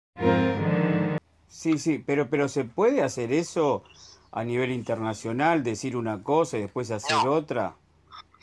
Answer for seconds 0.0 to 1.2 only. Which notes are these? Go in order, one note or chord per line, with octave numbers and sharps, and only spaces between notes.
F2 G#2 C4 F4 A#4
G#2 D3 D#3 F3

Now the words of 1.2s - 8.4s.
sí, sí, pero, pero ¿se puede hacer eso a nivel internacional, decir una cosa y después hacer otra?